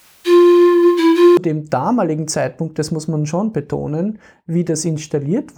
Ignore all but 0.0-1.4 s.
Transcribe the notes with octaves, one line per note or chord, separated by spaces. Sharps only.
F4
E4
F4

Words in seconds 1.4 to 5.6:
dem damaligen Zeitpunkt, das muss man schon betonen, wie das installiert